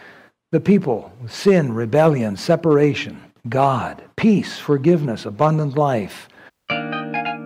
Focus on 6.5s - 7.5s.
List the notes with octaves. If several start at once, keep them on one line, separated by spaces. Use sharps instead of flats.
D#3 A#3 D4 D5 F5
D#5 G5
F5 G#5
F5 G#5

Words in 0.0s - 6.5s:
The people, sin, rebellion, separation, God, peace, forgiveness, abundant life,